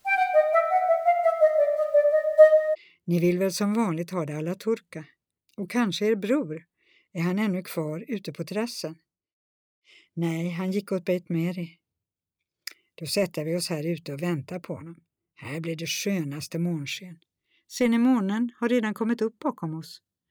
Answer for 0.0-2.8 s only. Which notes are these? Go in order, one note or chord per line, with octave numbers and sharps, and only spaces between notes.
G5
F#5
D#5
E5
F#5
E5
F5
E5
D#5
D5
D#5
D5
D#5
D#5